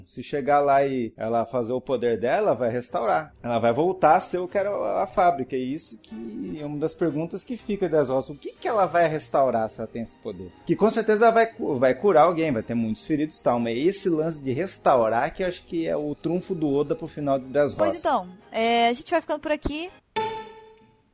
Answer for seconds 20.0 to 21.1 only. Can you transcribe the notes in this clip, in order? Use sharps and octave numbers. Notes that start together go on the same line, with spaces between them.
A4